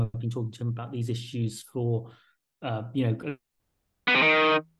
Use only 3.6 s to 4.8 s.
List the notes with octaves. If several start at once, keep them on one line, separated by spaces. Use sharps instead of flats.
B3
C3
D#3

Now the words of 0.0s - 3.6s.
I've been talking to him about these issues for uh, you know